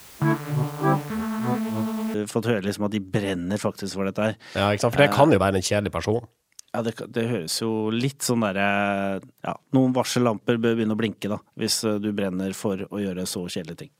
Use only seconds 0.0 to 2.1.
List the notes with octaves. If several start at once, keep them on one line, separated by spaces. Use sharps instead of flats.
D3 A3 E4
B2
G3 C4 E4 G4
E2 A3
B2 B3
A2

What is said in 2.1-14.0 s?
fått høre liksom at de brenner faktisk for dette her. Ja, ikke sant? For det kan jo være en kjedelig person. Ja, det, det høres jo litt sånn derre Ja, noen varsellamper bør begynne å blinke, da, hvis eh, du brenner for å gjøre så kjedelige ting.